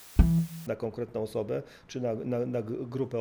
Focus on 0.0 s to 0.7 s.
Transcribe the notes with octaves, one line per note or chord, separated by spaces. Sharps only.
E3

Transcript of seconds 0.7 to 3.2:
na konkretną osobę, czy na, na, na grupę